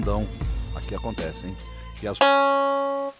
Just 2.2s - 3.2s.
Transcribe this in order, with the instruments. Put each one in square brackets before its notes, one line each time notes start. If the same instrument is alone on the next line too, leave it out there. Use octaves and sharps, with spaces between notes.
[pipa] C#4